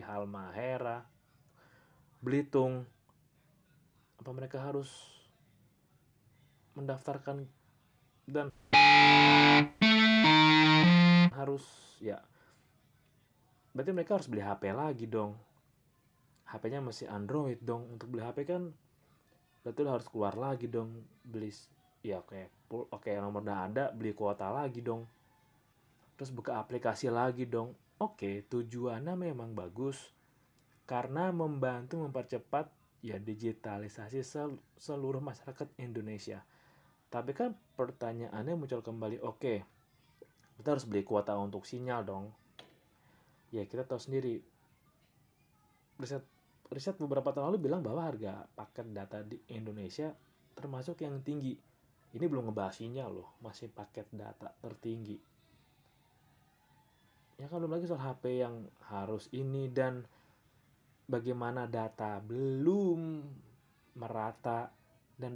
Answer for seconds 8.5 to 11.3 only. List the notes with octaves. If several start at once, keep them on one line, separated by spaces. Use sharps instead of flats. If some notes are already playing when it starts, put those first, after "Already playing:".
D3 G#5
A3
D#3 D#4
F3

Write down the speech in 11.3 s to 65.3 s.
harus ya berarti mereka harus beli HP lagi dong. HP-nya masih Android dong. Untuk beli HP kan berarti harus keluar lagi dong beli ya oke oke nomor udah ada beli kuota lagi dong. Terus buka aplikasi lagi dong. Oke tujuannya memang bagus. Karena membantu mempercepat ya digitalisasi sel seluruh masyarakat Indonesia. Tapi kan pertanyaannya muncul kembali oke kita harus beli kuota untuk sinyal dong. Ya kita tahu sendiri. Riset riset beberapa tahun lalu bilang bahwa harga paket data di Indonesia termasuk yang tinggi. Ini belum ngebahas sinyal loh, masih paket data tertinggi. Ya kan belum lagi soal HP yang harus ini dan bagaimana data belum merata dan